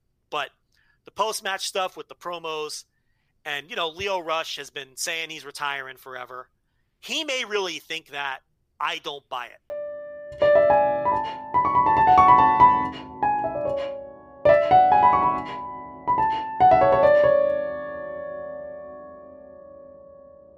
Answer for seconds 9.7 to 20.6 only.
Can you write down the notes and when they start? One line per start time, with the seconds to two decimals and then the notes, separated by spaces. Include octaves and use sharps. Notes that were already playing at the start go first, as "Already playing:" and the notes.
Already playing: D5
10.42 D5
10.55 E5
10.70 G#5
11.05 B5
11.12 A5
11.54 B5
11.65 C#6
11.75 B5
11.86 A5
11.97 A5
12.07 F#5
12.18 C#6
12.28 B5
12.38 A5
12.60 B5
13.23 G#5
13.44 E5
13.55 D5
13.65 C#5
14.45 D5
14.49 E5
14.71 F#5
14.92 G#5
15.03 B5
15.13 C#6
15.23 B5
16.08 B5
16.18 A5
16.60 F#5
16.71 E5
16.81 C#5
16.92 C#5
17.03 D5
17.24 C#5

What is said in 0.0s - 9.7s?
But the post match stuff with the promos, and, you know, Lio Rush has been saying he's retiring forever. He may really think that. I don't buy it.